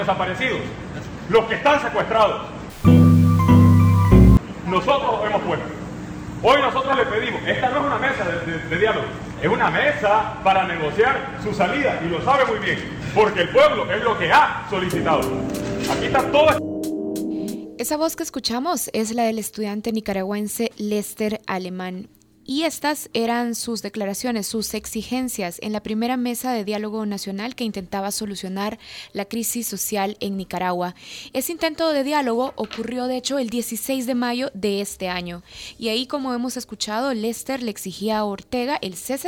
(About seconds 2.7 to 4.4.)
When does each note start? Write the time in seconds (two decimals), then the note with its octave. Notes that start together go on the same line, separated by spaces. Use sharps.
2.84 G2 E3 B3 D6
3.39 C6
3.48 G2 E3 B3 B5
3.80 D6
4.05 B5
4.11 B1 A2 F#3 C4 C6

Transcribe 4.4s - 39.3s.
Nosotros los hemos puesto. Hoy nosotros le pedimos, esta no es una mesa de, diálogo, es una mesa para negociar su salida y lo sabe muy bien, porque el pueblo es lo que ha solicitado. Aquí está todo. Esa voz que escuchamos es la del estudiante nicaragüense Lester Alemán. Y estas eran sus declaraciones, sus exigencias en la primera mesa de diálogo nacional que intentaba solucionar la crisis social en Nicaragua. Ese intento de diálogo ocurrió de hecho el 16 de mayo de este año. Y ahí, como hemos escuchado, Lester le exigía a Ortega el cese